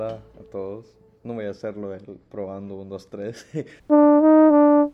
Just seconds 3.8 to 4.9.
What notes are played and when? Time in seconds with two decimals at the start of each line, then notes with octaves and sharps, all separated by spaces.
3.90 D4
4.21 D#4
4.50 D4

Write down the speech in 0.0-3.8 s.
hola a todos. No voy a hacerlo el probando 1, 2, 3,